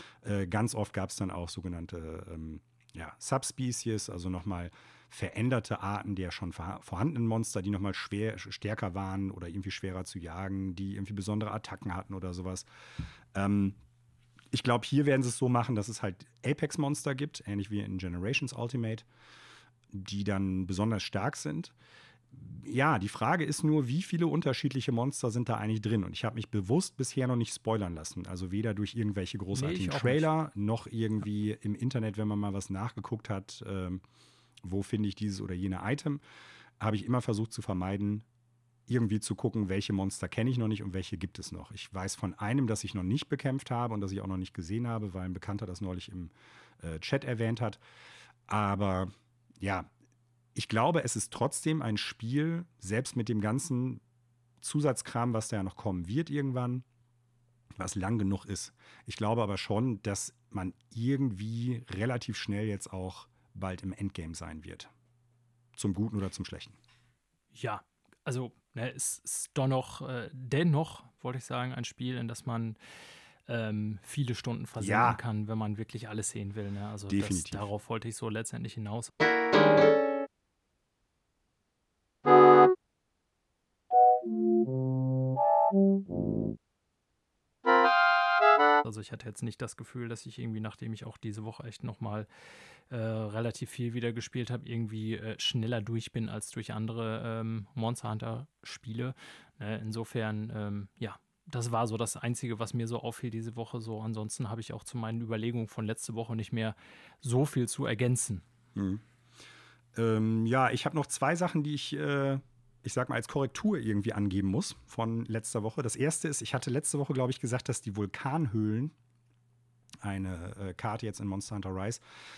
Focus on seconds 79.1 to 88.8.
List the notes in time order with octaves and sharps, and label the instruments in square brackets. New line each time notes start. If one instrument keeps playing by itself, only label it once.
[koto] A#3 E4 F#4 A#4
D#3 G3 G#3 A#3 C#4 D4
C#4 A4
[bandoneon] D3 B3 G#4 [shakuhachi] F#4
[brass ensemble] B4 D#5 F#5
A3 F4
C3
D5 E5 G#5 A5
G3
A1 F2
[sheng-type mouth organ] C4 F4 A#4 B5
F5 G5 C6 D#6 F6
G#4 E5 F5 E6
D4 A4 F#5 B5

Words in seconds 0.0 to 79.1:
Äh, ganz oft gab es dann auch sogenannte ähm, ja, Subspecies, also nochmal veränderte Arten der schon vorhandenen Monster, die nochmal schwer, stärker waren oder irgendwie schwerer zu jagen, die irgendwie besondere Attacken hatten oder sowas. Ähm, ich glaube, hier werden sie es so machen, dass es halt Apex-Monster gibt, ähnlich wie in Generations Ultimate, die dann besonders stark sind. Ja, die Frage ist nur, wie viele unterschiedliche Monster sind da eigentlich drin? Und ich habe mich bewusst bisher noch nicht spoilern lassen. Also weder durch irgendwelche großartigen nee, Trailer noch irgendwie im Internet, wenn man mal was nachgeguckt hat. Ähm, wo finde ich dieses oder jene Item, habe ich immer versucht zu vermeiden, irgendwie zu gucken, welche Monster kenne ich noch nicht und welche gibt es noch. Ich weiß von einem, das ich noch nicht bekämpft habe und das ich auch noch nicht gesehen habe, weil ein Bekannter das neulich im äh, Chat erwähnt hat. Aber ja, ich glaube, es ist trotzdem ein Spiel, selbst mit dem ganzen Zusatzkram, was da ja noch kommen wird irgendwann, was lang genug ist. Ich glaube aber schon, dass man irgendwie relativ schnell jetzt auch bald im Endgame sein wird. Zum Guten oder zum Schlechten. Ja, also ne, es ist doch noch, äh, dennoch, wollte ich sagen, ein Spiel, in das man ähm, viele Stunden versenden ja. kann, wenn man wirklich alles sehen will. Ne? Also Definitiv. Das, darauf wollte ich so letztendlich hinaus.